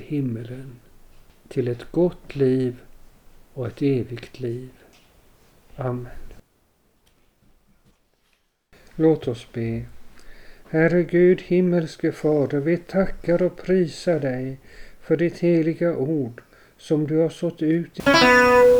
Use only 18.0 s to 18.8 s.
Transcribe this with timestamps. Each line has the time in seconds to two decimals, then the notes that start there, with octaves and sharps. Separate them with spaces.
18.06 C#4
18.14 E4
18.21 B3